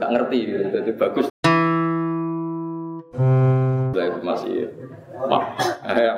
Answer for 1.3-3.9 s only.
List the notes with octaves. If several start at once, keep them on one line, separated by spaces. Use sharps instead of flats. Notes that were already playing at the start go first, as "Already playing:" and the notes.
E3
C3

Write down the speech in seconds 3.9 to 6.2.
lah itu masih. ya,